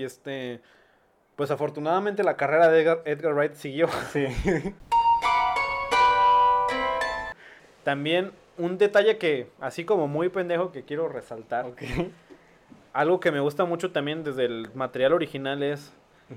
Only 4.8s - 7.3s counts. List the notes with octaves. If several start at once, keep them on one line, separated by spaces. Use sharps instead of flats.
A#5
F5 F#5 B5 D6
C#5 C#6
B4 D5 G5 B5
C4 E4 B5
A5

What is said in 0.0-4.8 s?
Este... Pues afortunadamente la carrera de Edgar, Edgar Wright siguió. Sí.